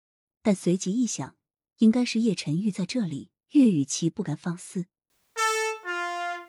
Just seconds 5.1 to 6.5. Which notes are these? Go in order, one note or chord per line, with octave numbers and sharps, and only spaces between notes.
A4
F4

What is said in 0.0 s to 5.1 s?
但随即一想，应该是叶晨玉在这里，岳雨琪不敢放肆，